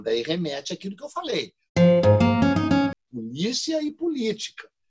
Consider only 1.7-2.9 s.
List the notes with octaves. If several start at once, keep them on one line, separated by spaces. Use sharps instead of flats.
F3
G#2
A#3
C#4
D#4
C#4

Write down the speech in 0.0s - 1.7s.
daí remete àquilo que eu falei,